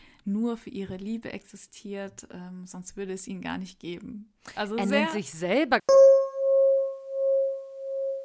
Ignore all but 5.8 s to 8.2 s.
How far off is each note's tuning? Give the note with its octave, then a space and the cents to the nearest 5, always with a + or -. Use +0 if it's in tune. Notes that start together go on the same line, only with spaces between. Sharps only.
C#5 -40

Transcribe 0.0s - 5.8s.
nur für ihre Liebe existiert, ähm, sonst würde es ihn gar nicht geben. Also Er sehr, nennt sich selber